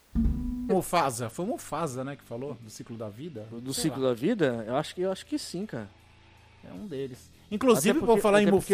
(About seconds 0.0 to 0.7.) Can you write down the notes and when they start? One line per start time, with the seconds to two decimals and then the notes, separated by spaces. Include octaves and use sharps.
0.15 A#3
0.24 B3